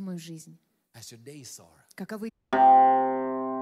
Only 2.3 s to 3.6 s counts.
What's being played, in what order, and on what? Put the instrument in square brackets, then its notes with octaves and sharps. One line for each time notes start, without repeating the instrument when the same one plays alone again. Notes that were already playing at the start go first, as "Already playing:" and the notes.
[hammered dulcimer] C3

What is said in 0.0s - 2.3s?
мою жизнь. As your days are, Каковы